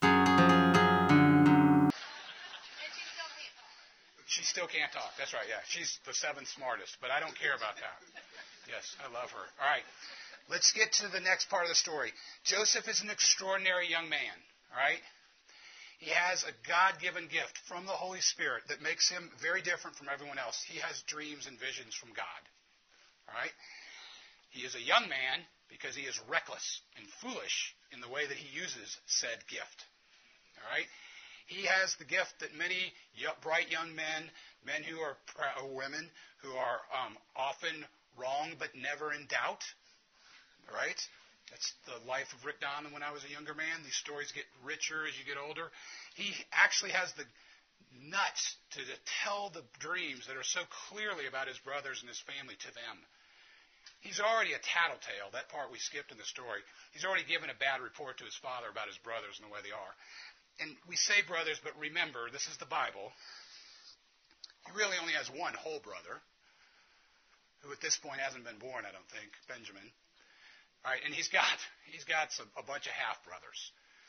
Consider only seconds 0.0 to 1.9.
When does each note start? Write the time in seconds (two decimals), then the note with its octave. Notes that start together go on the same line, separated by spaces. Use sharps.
0.02 F#2 G#4
0.26 G#4
0.38 F3
0.49 G#4
0.74 F#2 G#4
1.09 D3
1.46 F#2